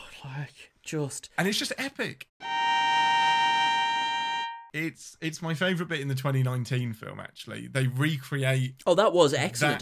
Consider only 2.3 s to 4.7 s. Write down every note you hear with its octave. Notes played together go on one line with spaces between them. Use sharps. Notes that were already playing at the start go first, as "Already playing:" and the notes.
G5 A#5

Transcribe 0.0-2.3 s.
like just and it's just epic.